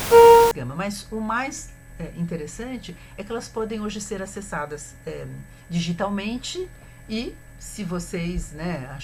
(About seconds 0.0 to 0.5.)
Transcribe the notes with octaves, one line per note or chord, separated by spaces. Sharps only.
A#4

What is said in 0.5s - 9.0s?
Gama. Mas o mais é, interessante é que elas podem hoje ser acessadas é, digitalmente e se vocês, né,